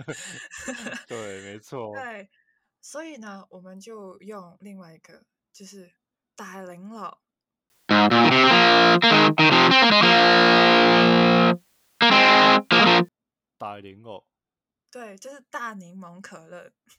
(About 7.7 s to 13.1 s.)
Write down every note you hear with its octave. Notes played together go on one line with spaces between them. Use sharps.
G#2
A#2
D#3
C3
C4
F3 A#3
A#3
D#3 G#3
D#3
C3 F3
C4
A#3
G#3
F3 A#3
A#3
G#3 C4
F3 A#3
G#3
F3 A#3